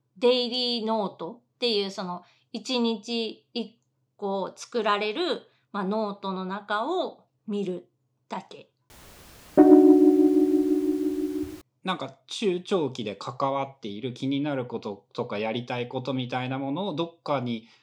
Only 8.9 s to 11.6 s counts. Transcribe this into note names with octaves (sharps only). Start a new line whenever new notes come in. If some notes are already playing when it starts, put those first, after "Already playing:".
D4 D#4 F#4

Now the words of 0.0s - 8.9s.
デイリーノートっていうその、一日一個作られる、まあ、ノートの中を見るだけ。